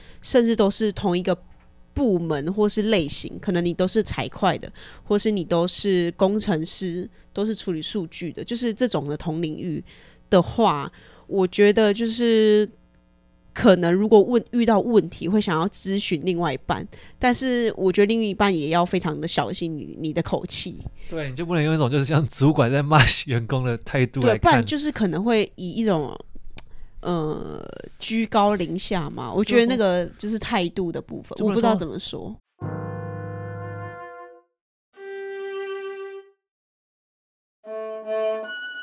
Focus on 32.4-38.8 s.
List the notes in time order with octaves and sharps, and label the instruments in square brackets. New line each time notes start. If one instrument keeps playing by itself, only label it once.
[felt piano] B1 D#3 [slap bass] G#2 B2 F3 [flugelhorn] F4 [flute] B4
[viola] G4
[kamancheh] A3
A3
F#6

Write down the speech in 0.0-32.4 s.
甚至都是同一个。部门或是类型，可能你都是财会的，或是你都是工程师，都是处理数据的，就是这种的同领域的话，我觉得就是可能如果问遇到问题，会想要咨询另外一半，但是我觉得另一半也要非常的小心你你的口气，对，你就不能用一种就是像主管在骂员工的态度来看，对，不然就是可能会以一种。呃，居高临下嘛，我觉得那个就是态度的部分，我不知道怎么说。